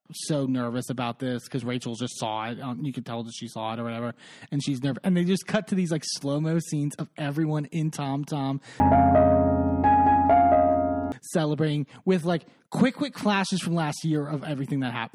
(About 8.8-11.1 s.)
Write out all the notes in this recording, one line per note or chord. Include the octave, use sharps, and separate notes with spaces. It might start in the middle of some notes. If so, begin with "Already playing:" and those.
Already playing: F2 C#3 G#3 C#4 G#5 A#5
F5
D#5
G#5
G#5
F5
D#5